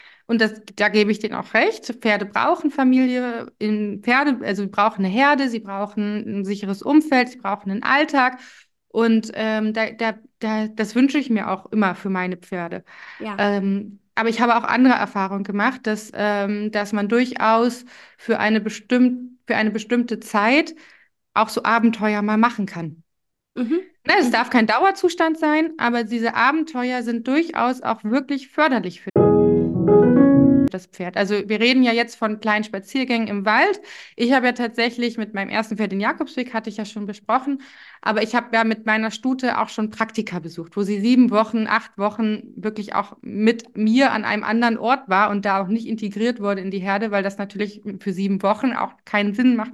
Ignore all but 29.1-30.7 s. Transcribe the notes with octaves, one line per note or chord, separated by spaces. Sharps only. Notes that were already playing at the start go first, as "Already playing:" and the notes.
E1 E2 B2 F#3 G#3 G#4
E1 E2 B2 F#3
G#3 G#4
B3 B4
C#4
F#1 E2 B2